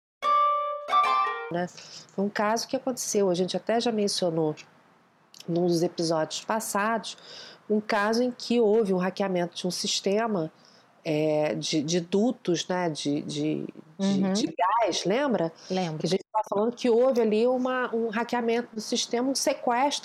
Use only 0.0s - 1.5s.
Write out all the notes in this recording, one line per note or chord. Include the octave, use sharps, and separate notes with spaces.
C#5 D5
E5 F#5 G5 D6
G5 A5 C6 D6
A#4